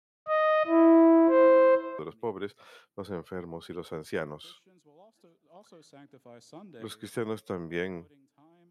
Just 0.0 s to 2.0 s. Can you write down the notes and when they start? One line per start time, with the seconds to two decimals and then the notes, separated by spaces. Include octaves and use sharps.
0.28 D#5
0.67 E4
1.28 C5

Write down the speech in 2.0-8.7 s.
de los pobres, los enfermos y los ancianos. Los cristianos también